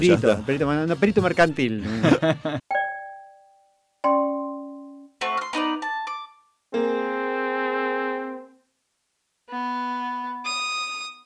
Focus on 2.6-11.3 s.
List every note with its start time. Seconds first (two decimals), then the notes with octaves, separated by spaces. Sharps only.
2.71 D5 G5
4.04 C#4 D5 G5 C6
5.21 A3 C4 F#4 C#6
5.37 C6 F6
5.53 B3 D#4 B4 D5
5.82 A5
6.07 D6
6.74 A#3 C4 G#4
9.49 B3
10.45 D#6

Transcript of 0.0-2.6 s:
perito. Perito, no, perito mercantil.